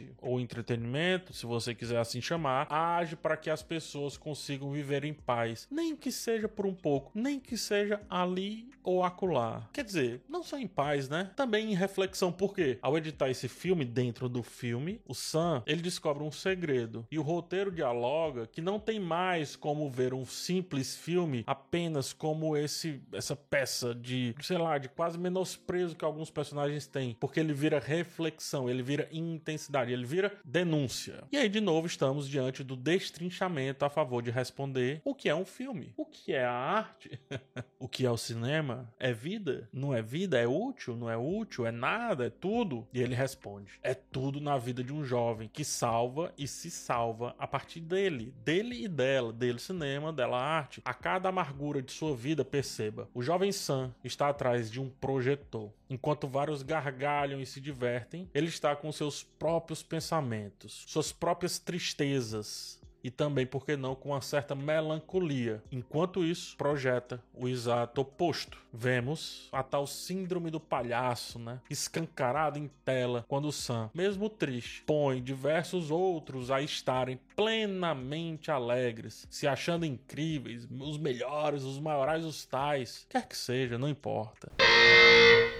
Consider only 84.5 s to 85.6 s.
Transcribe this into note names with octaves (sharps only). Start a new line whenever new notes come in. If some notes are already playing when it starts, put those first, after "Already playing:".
A#4 C5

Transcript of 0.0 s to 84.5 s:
ou entretenimento, se você quiser assim chamar, age para que as pessoas consigam viver em paz, nem que seja por um pouco, nem que seja ali ou acolá. Quer dizer, não só em paz, né? Também em reflexão, porque ao editar esse filme dentro do filme, o Sam, ele descobre um segredo. E o roteiro dialoga que não tem mais como ver um simples filme apenas como esse essa peça de, sei lá, de quase menosprezo que alguns personagens têm, porque ele vira reflexão, ele vira intensidade, ele vira denúncia. E aí de novo estamos diante do destrinchamento a favor de responder o que é um filme, o que é a arte, o que é o cinema, é vida, não é vida, é útil, não é útil, é nada, é tudo. E ele responde: é tudo na vida de um jovem que salva e se salva a partir dele, dele e dela, dele cinema, dela arte. A cada amargura de sua vida, perceba, o jovem Sam está atrás de um projetor. Enquanto vários gargalham e se divertem, ele está com seus próprios pensamentos, suas próprias tristezas, e também, por que não, com uma certa melancolia. Enquanto isso, projeta o exato oposto. Vemos a tal síndrome do palhaço, né? Escancarado em tela, quando Sam, mesmo triste, põe diversos outros a estarem plenamente alegres, se achando incríveis, os melhores, os maiores, os tais, quer que seja, não importa.